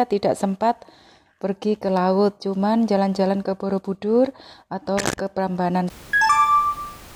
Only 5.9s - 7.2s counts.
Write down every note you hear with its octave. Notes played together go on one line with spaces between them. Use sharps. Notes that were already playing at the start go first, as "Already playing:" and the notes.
G#6
A5
D6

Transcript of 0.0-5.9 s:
tidak sempat pergi ke laut, cuman jalan-jalan ke Borobudur atau ke Prambanan